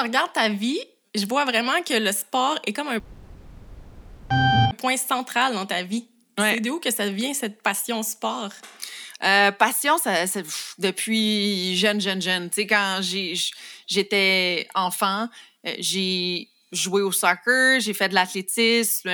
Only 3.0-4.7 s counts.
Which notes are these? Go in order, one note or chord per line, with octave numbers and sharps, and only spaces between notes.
F#1 C3 G5
A#2 A3 B3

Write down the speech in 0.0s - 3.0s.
regarde ta vie, je vois vraiment que le sport est comme un